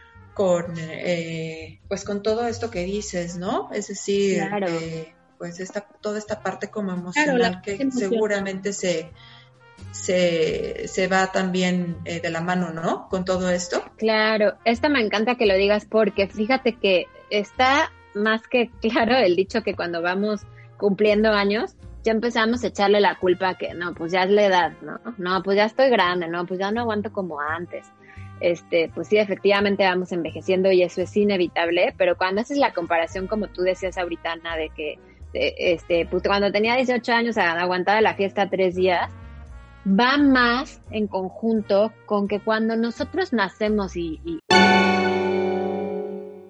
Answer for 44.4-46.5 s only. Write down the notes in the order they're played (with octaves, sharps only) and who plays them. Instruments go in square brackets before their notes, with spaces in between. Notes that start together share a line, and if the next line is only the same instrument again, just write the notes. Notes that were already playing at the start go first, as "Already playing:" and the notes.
[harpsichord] G2 F#3 [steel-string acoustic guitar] F#4 [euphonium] G#4 [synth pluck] A5 F#6 C#7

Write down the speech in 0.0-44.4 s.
con, eh, pues con todo esto que dices, ¿no? Es decir, eh, pues esta, toda esta parte como emocional que seguramente se, se, se va también eh, de la mano, ¿no? Con todo esto. Claro, esta me encanta que lo digas porque fíjate que está más que claro el dicho que cuando vamos cumpliendo años, ya empezamos a echarle la culpa a que no, pues ya es la edad, ¿no? No, pues ya estoy grande, no, pues ya no aguanto como antes. Este, pues sí, efectivamente vamos envejeciendo y eso es inevitable, pero cuando haces la comparación, como tú decías ahorita, Ana, de que este, pues cuando tenía 18 años aguantaba la fiesta tres días, va más en conjunto con que cuando nosotros nacemos y,